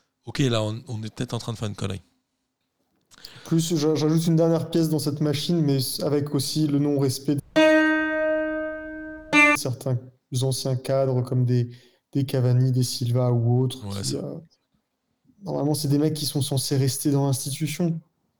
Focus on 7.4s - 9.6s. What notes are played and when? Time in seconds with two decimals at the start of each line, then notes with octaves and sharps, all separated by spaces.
7.56 D#4
9.33 D4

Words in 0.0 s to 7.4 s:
Ok, là, on, on est peut-être en train de faire une connerie. Plus, j'a- j'ajoute une dernière pièce dans cette machine, mais avec aussi le non-respect de